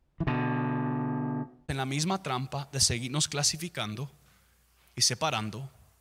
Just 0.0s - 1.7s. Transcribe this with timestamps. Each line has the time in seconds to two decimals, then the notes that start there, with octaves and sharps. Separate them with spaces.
0.20 E3
0.27 B2 D3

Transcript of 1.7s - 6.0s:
en la misma trampa de seguirnos clasificando y separando